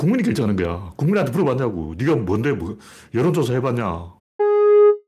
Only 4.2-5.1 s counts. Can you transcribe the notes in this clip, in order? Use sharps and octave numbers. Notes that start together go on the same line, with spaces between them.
G#4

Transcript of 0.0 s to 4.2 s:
국민이 결정하는 거야. 국민한테 물어봤냐고. 네가 뭔데, 뭐, 여론조사 해봤냐.